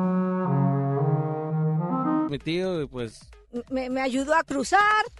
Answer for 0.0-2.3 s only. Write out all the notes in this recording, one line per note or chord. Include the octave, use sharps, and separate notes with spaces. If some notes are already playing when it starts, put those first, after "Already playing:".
Already playing: F#3
C#3
D#3
D#3
D#3
F3
C4
D#4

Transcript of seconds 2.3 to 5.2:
mi tío, y pues. Me, me ayudó a cruzar.